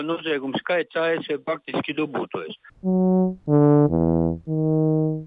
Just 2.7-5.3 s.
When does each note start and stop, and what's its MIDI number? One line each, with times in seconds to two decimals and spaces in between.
2.85 3.28 54
3.49 3.87 50
3.89 4.31 40
4.48 5.21 51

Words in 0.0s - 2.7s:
noziegumu skaits ASV faktiski dubultojas.